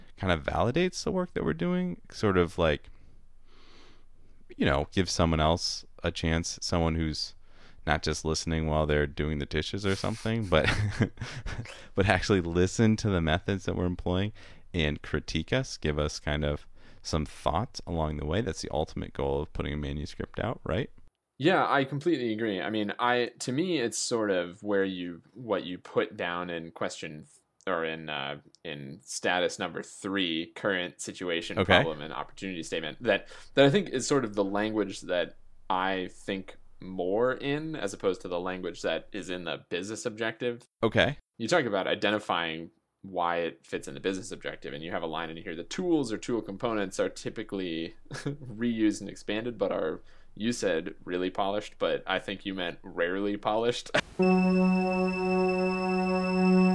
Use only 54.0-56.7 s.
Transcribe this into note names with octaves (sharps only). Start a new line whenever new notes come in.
F#3 E7